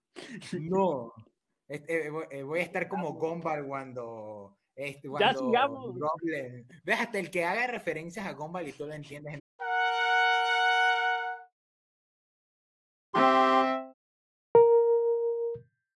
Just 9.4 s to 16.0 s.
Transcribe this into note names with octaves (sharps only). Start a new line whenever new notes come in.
A#4 F#5
C4 G4 E5 C6
A#4